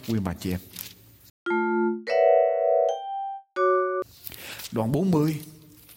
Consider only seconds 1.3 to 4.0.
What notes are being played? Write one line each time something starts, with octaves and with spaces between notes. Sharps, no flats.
A3 F4
A#4 B4 C#5 D5 E5 F#5
G5
F#4 C#5 D6